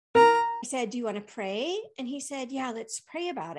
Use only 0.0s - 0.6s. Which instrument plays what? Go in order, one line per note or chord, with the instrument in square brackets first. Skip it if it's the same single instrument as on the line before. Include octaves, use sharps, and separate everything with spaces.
[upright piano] A#4 [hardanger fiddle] A#5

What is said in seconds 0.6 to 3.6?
said, Do you want to pray? And he said, Yeah, let's pray about